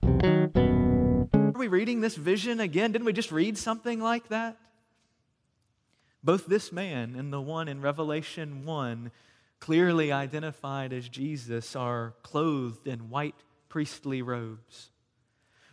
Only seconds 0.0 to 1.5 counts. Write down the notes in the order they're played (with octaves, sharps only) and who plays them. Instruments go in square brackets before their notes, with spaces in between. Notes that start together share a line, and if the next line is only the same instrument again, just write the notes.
[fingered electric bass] B1 E2 C3
D#3 F#3
D#1 F#2 B2 B3
D3 G#3 C#4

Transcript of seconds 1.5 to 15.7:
are we reading this vision again? Didn't we just read something like that? Both this man and the one in Revelation 1, clearly identified as Jesus, are clothed in white priestly robes.